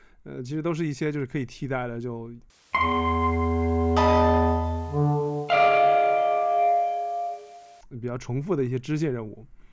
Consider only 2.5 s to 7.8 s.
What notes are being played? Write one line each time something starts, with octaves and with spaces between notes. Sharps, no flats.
E2 C6
D#5 A5 B5
D3
G#4 D5 D#5 F5